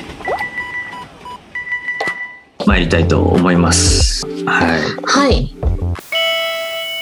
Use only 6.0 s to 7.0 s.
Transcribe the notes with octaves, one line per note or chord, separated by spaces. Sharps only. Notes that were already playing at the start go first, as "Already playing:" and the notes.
E5 C#7 F#7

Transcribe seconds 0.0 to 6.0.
参りたいと思います。はい。はい。